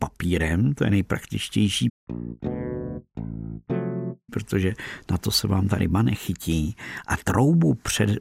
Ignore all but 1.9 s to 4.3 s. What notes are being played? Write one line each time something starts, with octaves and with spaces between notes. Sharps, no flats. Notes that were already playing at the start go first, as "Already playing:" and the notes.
A#1
F1 D2 B2
A1
C3 F3 F#3 A3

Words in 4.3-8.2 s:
protože na to se vám ta ryba nechytí. A troubu před,